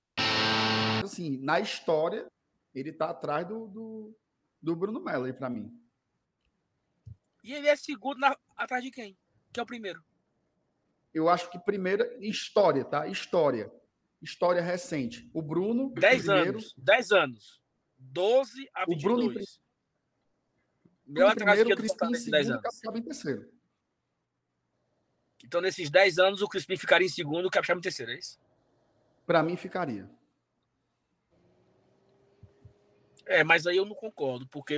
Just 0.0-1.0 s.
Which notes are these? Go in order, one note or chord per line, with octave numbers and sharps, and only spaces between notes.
A2 C4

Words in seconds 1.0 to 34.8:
assim, na história, ele tá atrás do, do, do Bruno Melo aí, pra mim. E ele é segundo na- atrás de quem? Que é o primeiro. Eu acho que primeira, história, tá? História. História recente. O Bruno, 10 primeiro. anos. 10 anos. 12 a O Bruno em 22. Bruno Meu em atrás primeiro, o Crispim em nesses 10 segundo. Capixaba em terceiro. Então, nesses 10 anos, o Crispim ficaria em segundo, o Capixaba em terceiro, é isso? Pra mim, ficaria. É, mas aí eu não concordo, porque